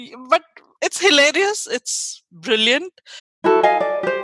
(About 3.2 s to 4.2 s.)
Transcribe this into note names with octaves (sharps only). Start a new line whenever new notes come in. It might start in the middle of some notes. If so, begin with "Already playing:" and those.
E4 F#4 A4
D#5 F5 G#5
D5
G4 C5